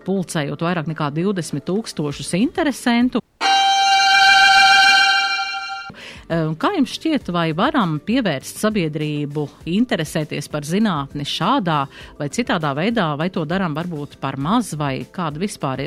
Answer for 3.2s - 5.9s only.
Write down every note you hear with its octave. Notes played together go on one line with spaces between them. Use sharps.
G5 F6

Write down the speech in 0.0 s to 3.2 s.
pulcējot vairāk nekā 20 tūkstošus interesentu.